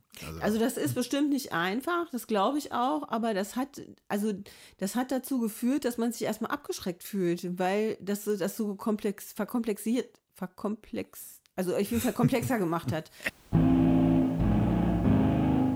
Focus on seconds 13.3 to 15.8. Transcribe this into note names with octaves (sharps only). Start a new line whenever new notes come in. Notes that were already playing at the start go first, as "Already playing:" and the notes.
A1 E3 C4
A#1 G#2
D#2 G#2 C3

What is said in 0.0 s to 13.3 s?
Also, Also das ist bestimmt nicht einfach, das glaube ich auch, aber das hat, also das hat dazu geführt, dass man sich erstmal abgeschreckt fühlt, weil das so, das so komplex, verkomplexiert, verkomplex, also auf jeden Fall komplexer gemacht hat.